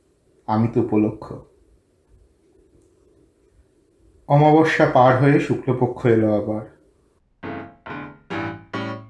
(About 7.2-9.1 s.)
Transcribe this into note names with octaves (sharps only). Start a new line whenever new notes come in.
G1 F2 C#3 E3 A3
F1 E2 D3
A1 G2 E3 G3
A2 G3 C#4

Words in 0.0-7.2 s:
আমি তো উপলক্ষ। অমাবস্যা পার হয়ে শুক্লপক্ষ এলো আবার।